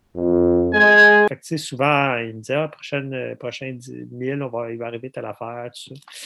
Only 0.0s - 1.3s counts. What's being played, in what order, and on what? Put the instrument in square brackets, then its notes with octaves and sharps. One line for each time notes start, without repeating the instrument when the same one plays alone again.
[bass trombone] F2
[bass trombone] G#3 [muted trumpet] G#5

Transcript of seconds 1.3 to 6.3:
Fait que, tu sais, souvent, il me disait, ah, prochaine, euh, prochain 10 000, on va, il va arriver telle affaire, tout ça.